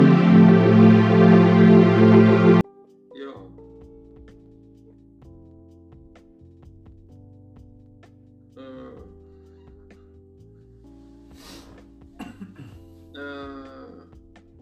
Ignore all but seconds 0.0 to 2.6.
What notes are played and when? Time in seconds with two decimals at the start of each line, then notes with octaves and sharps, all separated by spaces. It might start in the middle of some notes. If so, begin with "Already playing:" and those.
Already playing: D3 F3 A3 C4 G4
0.26 A2 F3 A3 G4
0.69 F4